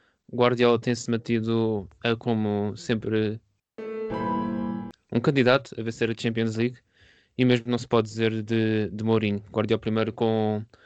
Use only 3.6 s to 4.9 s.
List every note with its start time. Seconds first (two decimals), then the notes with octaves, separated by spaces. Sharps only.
3.78 A3
4.10 G1 A#2 E3 G3 C5 B5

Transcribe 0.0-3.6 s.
Guardiola tem-se mantido uh, como sempre